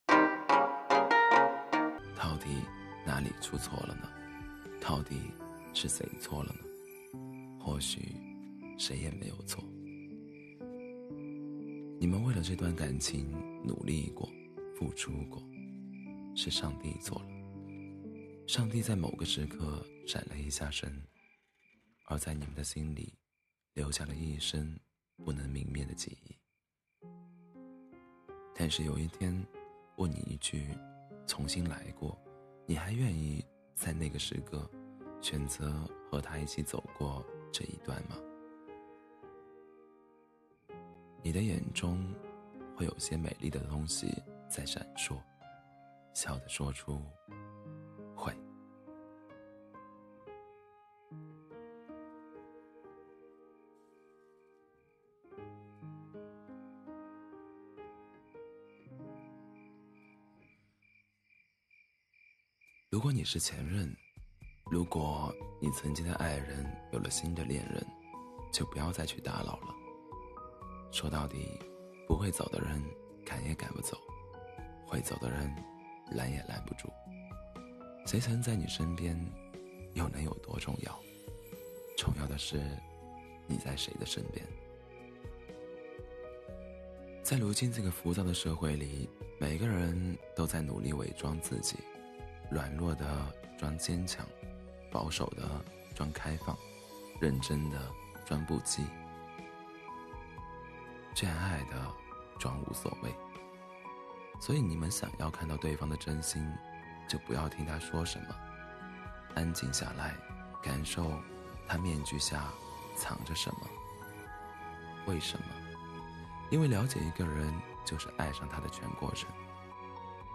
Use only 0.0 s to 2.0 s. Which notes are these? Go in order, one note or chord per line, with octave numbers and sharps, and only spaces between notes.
C3 D#3 G3 G4
C#3 G3 A#3
C#3 G3 A#3 G#4
A#4
C#3 G3 A#3
D#3 A#3